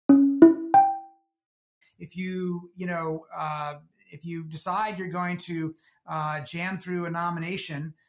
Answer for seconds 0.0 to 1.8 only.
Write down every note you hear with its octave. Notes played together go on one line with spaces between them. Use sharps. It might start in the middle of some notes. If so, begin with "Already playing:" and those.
C#4
E4
G5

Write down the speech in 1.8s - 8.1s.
if you, you know, uh, if you decide you're going to uh, jam through a nomination